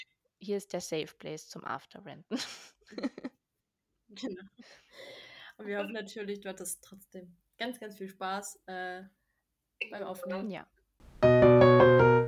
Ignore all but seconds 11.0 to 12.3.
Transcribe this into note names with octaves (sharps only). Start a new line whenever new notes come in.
B2 D#5
B2 D5
B2 C#5
B2 C5
B2 A#4